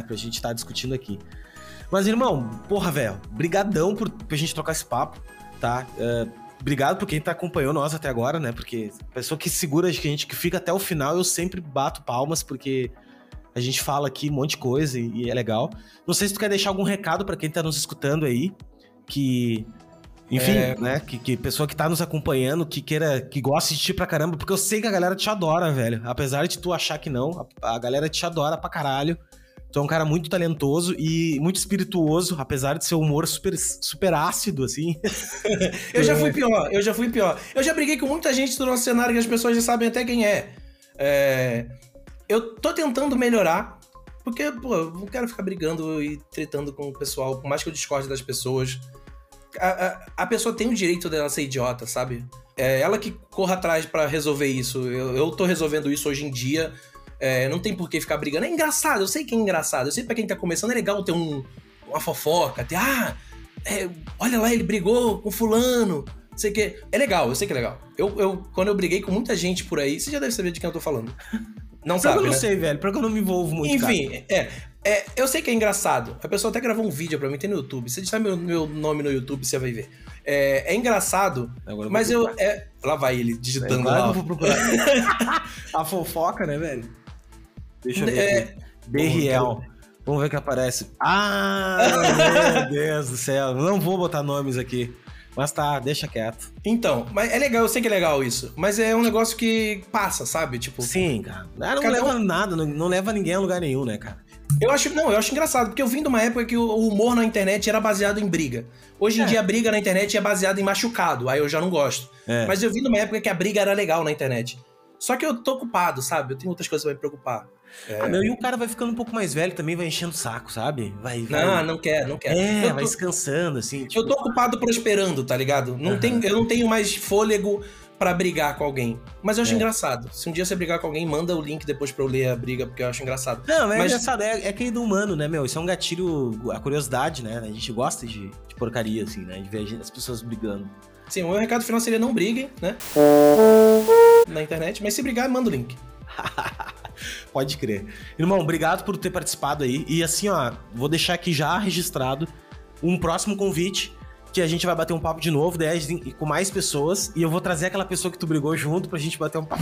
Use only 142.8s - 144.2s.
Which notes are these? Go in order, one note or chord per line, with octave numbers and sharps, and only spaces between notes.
D3
A3
A#4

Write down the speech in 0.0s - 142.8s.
Pra gente estar discutindo aqui. Mas, irmão, porra, velho, brigadão por, por a gente trocar esse papo, tá? Uh, obrigado por quem tá acompanhou nós até agora, né? Porque a pessoa que segura a gente, que fica até o final, eu sempre bato palmas, porque a gente fala aqui um monte de coisa e, e é legal. Não sei se tu quer deixar algum recado para quem tá nos escutando aí, que enfim, é... né? Que, que, pessoa que tá nos acompanhando, que queira, que gosta de ti pra caramba, porque eu sei que a galera te adora, velho. Apesar de tu achar que não, a, a galera te adora pra caralho. Tu é um cara muito talentoso e muito espirituoso, apesar de seu humor super, super ácido, assim. eu já fui pior, eu já fui pior. Eu já briguei com muita gente do nosso cenário que as pessoas já sabem até quem é. é... Eu tô tentando melhorar, porque, pô, eu não quero ficar brigando e tretando com o pessoal, por mais que eu discorde das pessoas a, a, pessoa tem o direito dela ser idiota, sabe? É ela que corra atrás para resolver isso. Eu, eu tô resolvendo isso hoje em dia. É, não tem por que ficar brigando. É engraçado, eu sei que é engraçado. Eu sei pra quem tá começando é legal ter um, uma fofoca, ter, ah, é, olha lá, ele brigou com fulano. Sei que. É legal, eu sei que é legal. Eu, eu, quando eu briguei com muita gente por aí, você já deve saber de quem eu tô falando. Não sabe. Eu não né? sei, velho. Porque eu não me envolvo muito. Enfim, cara. é. É, eu sei que é engraçado. A pessoa até gravou um vídeo pra mim, tem no YouTube. Se digitar meu, meu nome no YouTube, você vai ver. É, é engraçado, eu mas eu. É, lá vai ele digitando é, lá. Eu vou procurar. a fofoca, né, velho? Deixa eu ver. É, Berriel. Vamos ver o que aparece. Ah, meu Deus do céu. Não vou botar nomes aqui. Mas tá, deixa quieto. Então, mas é legal, eu sei que é legal isso. Mas é um negócio que passa, sabe? Tipo. Sim, cara. Não, não leva um... nada, não, não leva ninguém a lugar nenhum, né, cara? Eu acho, não, eu acho engraçado, porque eu vim de uma época que o humor na internet era baseado em briga. Hoje em é. dia a briga na internet é baseada em machucado, aí eu já não gosto. É. Mas eu vim de uma época que a briga era legal na internet. Só que eu tô ocupado, sabe? Eu tenho outras coisas pra me preocupar. É... Ah, meu, e o cara vai ficando um pouco mais velho também, vai enchendo o saco, sabe? Vai, vai... Não, não quer, não quer. É, tô... vai descansando, assim. Tipo... Eu tô ocupado prosperando, tá ligado? Não uhum. tenho, eu não tenho mais fôlego para brigar com alguém. Mas eu acho é. engraçado. Se um dia você brigar com alguém, manda o link depois pra eu ler a briga, porque eu acho engraçado. Não, é Mas... engraçado. É, é aquele do humano, né, meu? Isso é um gatilho, a curiosidade, né? A gente gosta de, de porcaria, assim, né? De ver as pessoas brigando. Sim, o meu recado final seria não briguem, né?